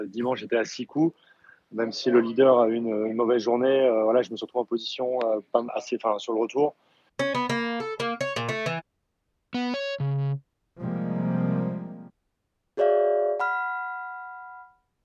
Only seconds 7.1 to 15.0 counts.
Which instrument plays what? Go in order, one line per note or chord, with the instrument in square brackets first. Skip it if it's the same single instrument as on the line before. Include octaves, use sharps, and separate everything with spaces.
[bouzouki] C#4
B3
A#3
A4
A#3
C#5
A#2
A3
E3
[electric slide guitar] B3
C#5
C#3
[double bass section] C3 F3 G3 G#3 A#3
[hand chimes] F#4 G#4 C#5 D5 E5 F5
F#5 B5 F6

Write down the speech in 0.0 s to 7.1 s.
Dimanche, j'étais à six coups. Même si le leader a eu une, une mauvaise journée, voilà, je me suis retrouvé en position pas assez, enfin sur le retour.